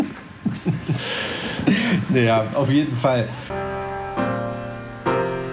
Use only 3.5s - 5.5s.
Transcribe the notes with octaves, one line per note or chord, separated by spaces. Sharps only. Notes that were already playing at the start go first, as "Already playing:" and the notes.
Already playing: F2 C3 G3
A#2 G3 C4
C3 F3 C4 G4 A#4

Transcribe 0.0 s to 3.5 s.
naja, auf jeden Fall.